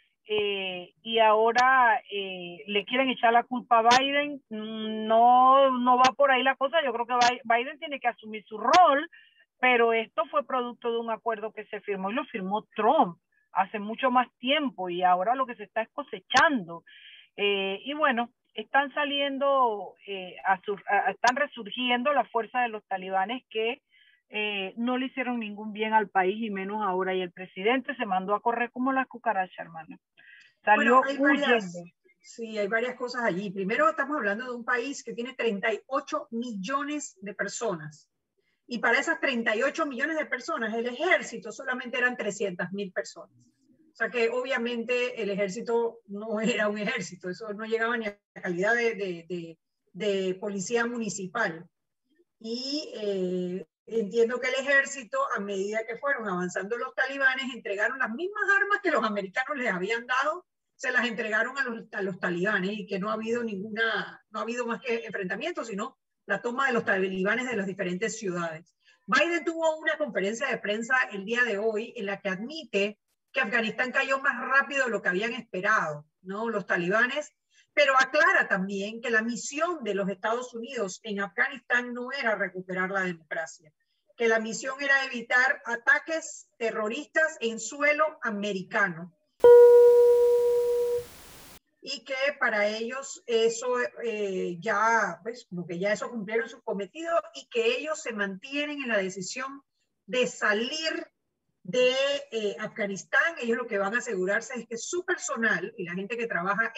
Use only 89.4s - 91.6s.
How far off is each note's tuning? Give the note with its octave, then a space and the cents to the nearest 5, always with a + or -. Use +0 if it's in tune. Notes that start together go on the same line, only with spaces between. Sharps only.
B4 -45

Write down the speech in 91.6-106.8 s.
y que para ellos eso eh, ya, pues como que ya eso cumplieron su cometido y que ellos se mantienen en la decisión de salir de eh, Afganistán. Ellos lo que van a asegurarse es que su personal y la gente que trabaja